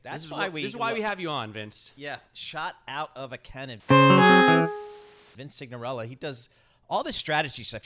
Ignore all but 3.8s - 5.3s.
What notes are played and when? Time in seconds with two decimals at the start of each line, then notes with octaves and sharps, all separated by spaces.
3.90 C#3 C5
4.10 F#3
4.19 G#4
4.29 C4
4.48 E3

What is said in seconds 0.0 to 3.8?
That's this is why what, we. This is why we have you on, Vince. Yeah, shot out of a cannon.